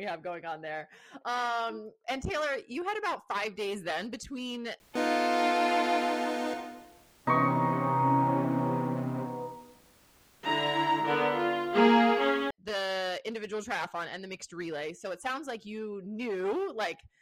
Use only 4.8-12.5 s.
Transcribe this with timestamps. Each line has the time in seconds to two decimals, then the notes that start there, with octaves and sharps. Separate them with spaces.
4.95 B3 D#4 F4 A4
7.27 C3 E3 B3 C#4 D#4 C6 C#6
10.44 D3 E4 A#5
11.03 D3 B3 A#4
11.33 F4
11.73 A#3 G#4
12.19 C#4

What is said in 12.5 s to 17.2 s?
the individual triathlon and the mixed relay. So it sounds like you knew like